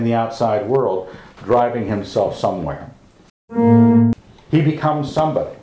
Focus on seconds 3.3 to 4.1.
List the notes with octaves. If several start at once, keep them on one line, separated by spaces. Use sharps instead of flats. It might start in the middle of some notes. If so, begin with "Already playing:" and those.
A2 A#3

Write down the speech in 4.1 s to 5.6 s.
He becomes somebody.